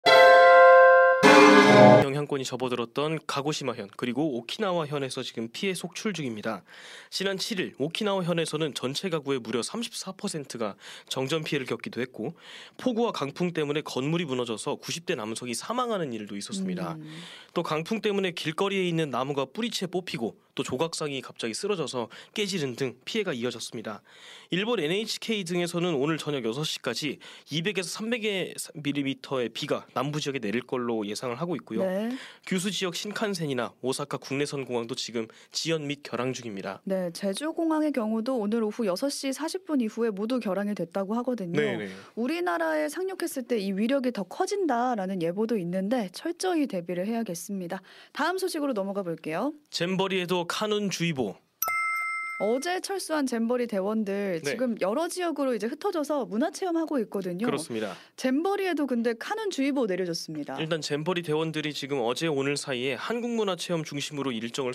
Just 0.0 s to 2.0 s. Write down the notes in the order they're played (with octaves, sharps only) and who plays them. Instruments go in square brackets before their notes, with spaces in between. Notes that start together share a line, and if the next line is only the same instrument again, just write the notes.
[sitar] A4 E5 [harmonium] C5 F5
[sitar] G3 C4 D4
[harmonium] B2 D3 G#3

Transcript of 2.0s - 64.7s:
영향권이 접어들었던 가고시마현 그리고 오키나와현에서 지금 피해 속출 중입니다. 지난 7일 오키나와현에서는 전체 가구의 무려 34%가 정전 피해를 겪기도 했고 폭우와 강풍 때문에 건물이 무너져서 90대 남성이 사망하는 일도 있었습니다. 음, 또 강풍 때문에 길거리에 있는 나무가 뿌리채 뽑히고 또 조각상이 갑자기 쓰러져서 깨지는 등 피해가 이어졌습니다. 일본 NHK 등에서는 오늘 저녁 6시까지 200에서 300mm의 비가 남부 지역에 내릴 걸로 예상을 하고 있고요. 네. 규수 지역 신칸센이나 오사카 국내선 공항도 지금 지연 및 결항 중입니다. 네, 제주 공항의 경우도 오늘 오후 6시 40분 이후에 모두 결항이 됐다고 하거든요. 네네. 우리나라에 상륙했을 때이 위력이 더 커진다라는 예보도 있는데 철저히 대비를 해야겠습니다. 다음 소식으로 넘어가 볼게요. 잼버리에도 카눈 주의보. 어제 철수한 잼버리 대원들 네. 지금 여러 지역으로 이제 흩어져서 문화 체험하고 있거든요. 그렇습니다. 잼버리에도 근데 카눈 주의보 내려졌습니다. 일단 잼버리 대원들이 지금 어제 오늘 사이에 한국 문화 체험 중심으로 일정을